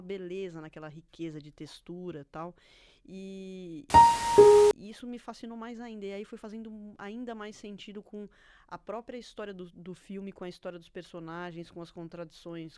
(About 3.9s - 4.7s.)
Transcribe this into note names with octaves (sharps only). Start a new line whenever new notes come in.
A#5
G#4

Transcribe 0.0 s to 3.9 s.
beleza naquela riqueza de textura tal. E,